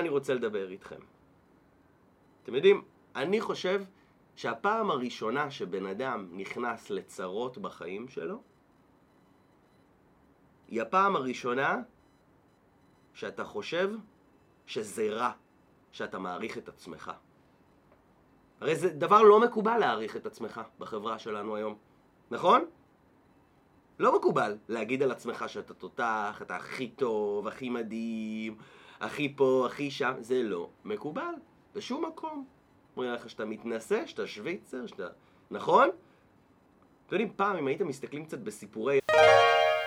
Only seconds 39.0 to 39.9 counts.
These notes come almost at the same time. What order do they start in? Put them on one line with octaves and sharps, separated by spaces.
D#5 A#4 G5 F5 C#5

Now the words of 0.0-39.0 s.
אני רוצה לדבר איתכם. אתם יודעים, אני חושב שהפעם הראשונה שבן אדם נכנס לצרות בחיים שלו, היא הפעם הראשונה שאתה חושב שזה רע, שאתה מעריך את עצמך. הרי זה דבר לא מקובל להעריך את עצמך בחברה שלנו היום, נכון? לא מקובל להגיד על עצמך שאתה תותח, אתה הכי טוב, הכי מדהים, הכי פה, הכי שם, זה לא מקובל, בשום מקום. אומרים לך שאתה מתנשא, שאתה שוויצר, שאתה... נכון? אתם יודעים, פעם אם הייתם מסתכלים קצת בסיפורי